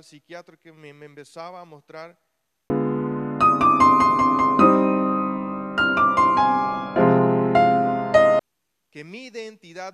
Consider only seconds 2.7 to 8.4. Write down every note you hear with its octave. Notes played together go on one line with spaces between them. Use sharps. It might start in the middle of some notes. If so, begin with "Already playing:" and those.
Already playing: D3 G#3 B3 F4
D#6
D6
C6
C6
C6
C6
G3 C4 D#4 D#6
F6
D6
C6
G#5
C3 F3 G#3 C4 F4
F5
D#5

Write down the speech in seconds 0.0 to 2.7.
psiquiátrico que me, empezaba a mostrar